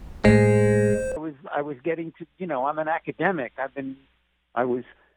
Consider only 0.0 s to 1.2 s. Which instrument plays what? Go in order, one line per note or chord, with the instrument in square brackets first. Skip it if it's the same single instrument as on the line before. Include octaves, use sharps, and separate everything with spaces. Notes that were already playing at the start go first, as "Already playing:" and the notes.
[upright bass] A2 A3 [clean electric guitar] G#3 [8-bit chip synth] C5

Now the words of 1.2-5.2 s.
was I was getting to you know I'm an academic I've been I was